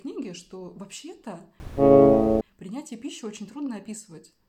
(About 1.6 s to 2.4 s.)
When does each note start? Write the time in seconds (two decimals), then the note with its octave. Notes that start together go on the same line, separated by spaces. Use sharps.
1.78 A2 C#3